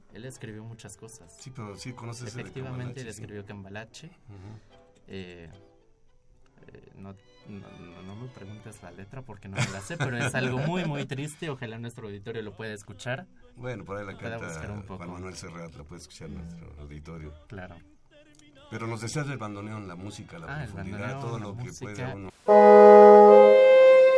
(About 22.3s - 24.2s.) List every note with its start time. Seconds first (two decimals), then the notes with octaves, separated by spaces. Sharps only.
22.48 G#3 B4
23.29 C5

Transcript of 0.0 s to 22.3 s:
Él escribió muchas cosas. Sí, pero sí conoces ese de Efectivamente, Cambalache. él sí. escribió Cambalache. Ujú. Eh, eh, no, no, no- me preguntes la letra porque no me la sé, pero es algo muy, muy triste. Ojalá nuestro auditorio lo pueda escuchar. Bueno, por ahí la Pueda buscar canta un poco. Juan Manuel Serrat, la puede escuchar nuestro auditorio. Claro. Pero nos decías del bandoneón, la música, la Ah, el profundidad, bandoneón, todo lo que música, puede uno...